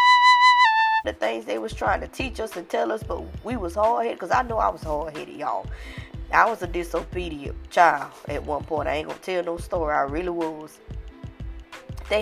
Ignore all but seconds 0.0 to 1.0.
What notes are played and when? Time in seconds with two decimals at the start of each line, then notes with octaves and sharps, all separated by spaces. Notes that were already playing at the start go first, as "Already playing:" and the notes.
Already playing: B5
0.65 A5